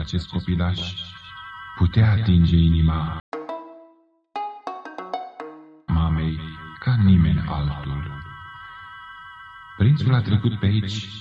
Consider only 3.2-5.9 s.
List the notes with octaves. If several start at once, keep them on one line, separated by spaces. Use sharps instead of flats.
D#3
E4
G#4
F#4
D#4
F#3
F#5
D#3